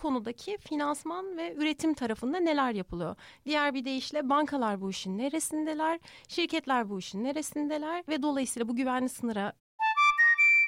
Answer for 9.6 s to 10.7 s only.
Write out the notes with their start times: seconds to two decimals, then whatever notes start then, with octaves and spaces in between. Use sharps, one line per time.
9.80 A5
9.96 D6
10.18 A#6
10.38 D7